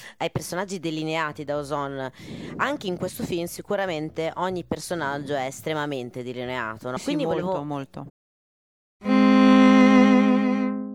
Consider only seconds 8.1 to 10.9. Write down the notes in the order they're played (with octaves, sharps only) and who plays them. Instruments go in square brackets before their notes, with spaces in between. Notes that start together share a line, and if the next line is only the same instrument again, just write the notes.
[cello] G#3 C4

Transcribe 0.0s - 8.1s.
ai personaggi delineati da Ozon, anche in questo film sicuramente ogni personaggio è estremamente delineato. No? Sì, Quindi molto, volevo... molto.